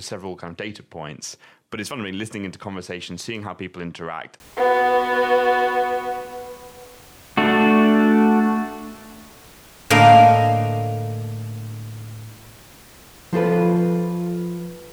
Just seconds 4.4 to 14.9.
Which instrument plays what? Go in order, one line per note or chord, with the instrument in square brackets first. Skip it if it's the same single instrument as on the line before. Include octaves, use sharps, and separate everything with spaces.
[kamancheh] B3 F#4
[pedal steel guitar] A3 D4 F#4
[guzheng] A2 D3 A#3 D4 D#5 F5
[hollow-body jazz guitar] F3 F4 A4 B4